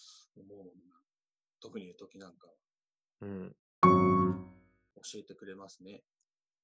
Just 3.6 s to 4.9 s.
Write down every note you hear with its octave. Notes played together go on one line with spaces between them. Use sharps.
G#1 F#2 F#3 C#6